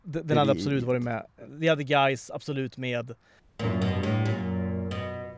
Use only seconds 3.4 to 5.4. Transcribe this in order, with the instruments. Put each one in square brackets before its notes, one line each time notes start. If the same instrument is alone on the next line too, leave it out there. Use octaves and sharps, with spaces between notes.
[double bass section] F#2 [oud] A#2
[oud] B2
[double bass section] G2
[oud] A2
[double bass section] F#2 [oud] A#2
[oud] B2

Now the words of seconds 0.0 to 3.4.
Den det hade absolut varit med. Vi hade Guys absolut med.